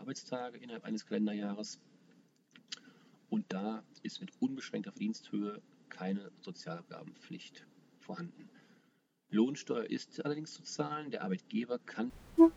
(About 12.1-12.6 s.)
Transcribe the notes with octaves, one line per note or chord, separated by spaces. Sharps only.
E4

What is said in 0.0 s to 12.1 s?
Arbeitstage innerhalb eines Kalenderjahres. Und da ist mit unbeschränkter Verdiensthöhe keine Sozialabgabenpflicht vorhanden. Lohnsteuer ist allerdings zu zahlen. Der Arbeitgeber kann